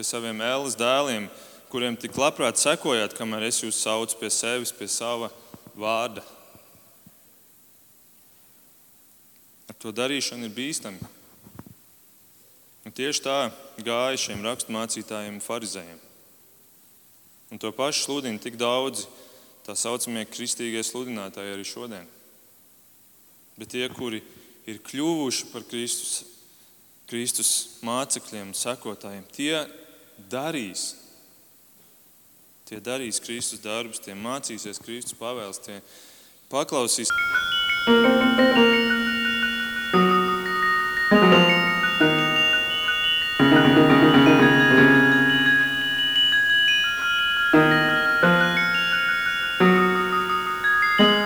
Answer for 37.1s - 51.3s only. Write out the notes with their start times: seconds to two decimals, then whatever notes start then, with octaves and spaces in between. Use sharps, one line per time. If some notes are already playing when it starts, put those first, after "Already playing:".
Already playing: F6
37.18 C#7
37.34 F#6
37.52 F#7
37.70 C#7
37.87 A#3 F#7
38.04 C4 C#7
38.21 C4 C#7
38.38 C4 A#6
38.51 C4
38.56 A#3 F7
38.74 C#7
38.90 F#6
39.07 F#6
39.25 F#6
39.43 F#6
39.60 F#6
39.76 F#6
39.93 F#3 D#6
40.11 D#6
40.28 D#6
40.46 A#6
40.63 A#6
40.80 A#6
40.97 A#6
41.11 G#3 F7
41.22 F#3
41.32 F3 F7
41.49 C#7
41.67 C#7
41.83 F#6
42.00 D#3 F#6
42.19 F7
42.36 F7
42.53 F#6
42.70 F#7
42.88 F#6
43.04 F#7
43.22 A#6
43.39 C#3 A#6
43.51 D#3 F#6
43.65 C#3
43.73 D#3 F#6
43.90 C#3 A#6
44.02 D#3
44.09 F#7
44.14 C#3
44.26 D#3 D#7
44.39 C#3 G#6
44.60 G#6
44.71 C3
44.77 C#3 G#6
44.95 G#6
45.12 G#6
45.30 F#7
45.46 G#6
45.63 G#6
45.82 F#7
45.99 F#7
46.16 F#7
46.32 G#6
46.50 G#6
46.68 D#7
46.84 F6
47.02 F6
47.19 D#7
47.37 F6
47.53 D#3 F6
47.71 A#6
47.89 F6
48.06 F6
48.23 F3 F#6
48.41 F#6
48.57 C#7
48.74 F7
48.92 F#6
49.09 F#6
49.26 F#6
49.43 F#6
49.60 F#3 D#6
49.78 D#6
49.95 D#6
50.13 D#6
50.30 D#6
50.47 D#6
50.64 G#6
50.82 C7
50.98 G#3 F#7